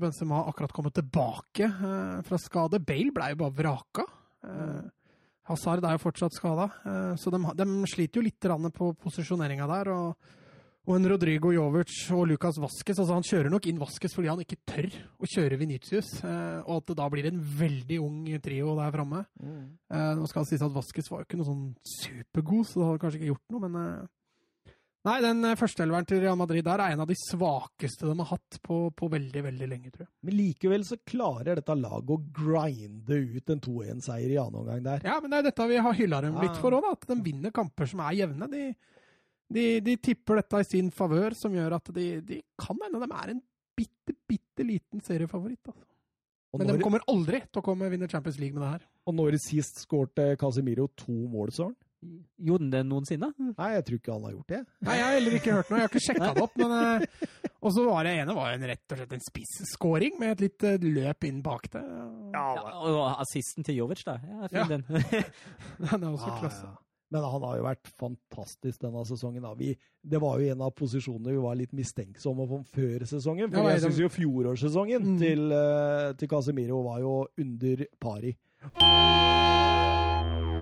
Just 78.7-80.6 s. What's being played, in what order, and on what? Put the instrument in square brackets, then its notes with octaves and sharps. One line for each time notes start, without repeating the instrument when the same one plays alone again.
[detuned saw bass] E2 [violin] F4 [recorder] G#5 [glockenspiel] G7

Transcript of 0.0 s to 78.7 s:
Benzema har akkurat kommet tilbake fra skade. Bale ble jo bare vraka. Hazard er jo fortsatt skada, så de, de sliter jo litt på posisjoneringa der. og og en Rodrigo Jovic og Lucas Vasques altså Han kjører nok inn Vasques fordi han ikke tør å kjøre Venitius. Eh, og at det da blir en veldig ung trio der framme. Eh, nå skal det sies at Vasques var jo ikke noe sånn supergod, så det hadde kanskje ikke gjort noe, men eh, Nei, den førsteelveren til Real Madrid der er en av de svakeste de har hatt på, på veldig, veldig lenge, tror jeg. Men likevel så klarer dette laget å grinde ut en 2-1-seier i annen omgang der. Ja, men det er dette vi har hylla dem litt for òg, at de vinner kamper som er jevne. De, de, de tipper dette i sin favør, som gjør at de, de kan hende de er en bitte, bitte liten seriefavoritt. Altså. Og Men når, de kommer aldri til å komme vinne Champions League med det her. og når sist skårte Casemiro to mål, Søren? Gjorde han det noensinne? Nei, jeg tror ikke han har gjort det. Nei, Jeg har heller ikke hørt noe, jeg har ikke sjekka det opp. men... eh, Og så var det ene var en rett og slett en spissscoring med et litt eh, løp inn bak det. Ja, og assisten til Jovic, da. Ja, fin Ja. den. Den er også ah, klasse. ja. Men han har jo vært fantastisk denne sesongen. Vi, det var jo en av posisjonene vi var litt mistenksomme om før sesongen. For jeg syns jo fjorårssesongen Mm. til, eh, til Casemiro var jo under pari.